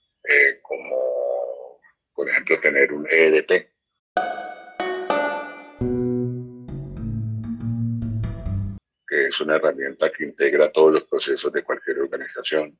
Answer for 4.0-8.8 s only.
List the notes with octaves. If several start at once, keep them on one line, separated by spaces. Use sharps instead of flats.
F#5
F#4
D4
B2
F#1
A2
A#3
A#2
A2
E3
G2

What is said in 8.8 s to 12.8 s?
que es una herramienta que integra todos los procesos de cualquier organización.